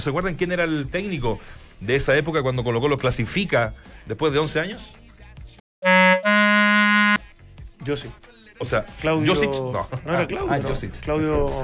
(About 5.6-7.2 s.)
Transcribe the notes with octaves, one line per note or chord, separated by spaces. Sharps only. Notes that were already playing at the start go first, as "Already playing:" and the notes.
F#3
G#3